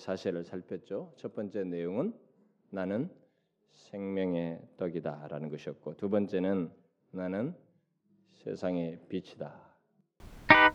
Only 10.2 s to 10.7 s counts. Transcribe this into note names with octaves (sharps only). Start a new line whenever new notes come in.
D#4 G4 B4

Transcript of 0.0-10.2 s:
사실을 살폈죠. 첫 번째 내용은 나는 생명의 떡이다라는 것이었고 두 번째는 나는 세상의 빛이다.